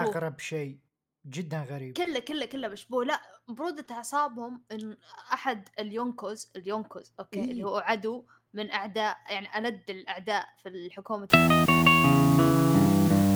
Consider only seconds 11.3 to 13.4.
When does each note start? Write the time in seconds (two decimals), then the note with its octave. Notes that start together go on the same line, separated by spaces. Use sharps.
11.33 E2 E5
11.50 D#5
11.68 E2 C#5
11.86 C#5
12.04 C#3
12.39 E3
12.75 G2
13.11 G2